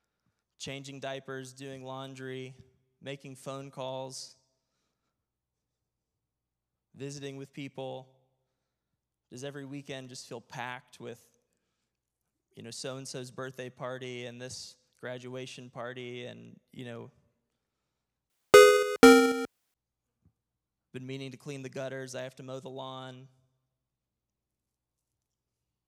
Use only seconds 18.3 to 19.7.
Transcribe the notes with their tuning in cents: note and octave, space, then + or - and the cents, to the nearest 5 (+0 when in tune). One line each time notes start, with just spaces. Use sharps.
G#4 +0 B4 +20
C4 +0 A#4 -5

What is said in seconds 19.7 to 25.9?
been meaning to clean the gutters, I have to mow the lawn.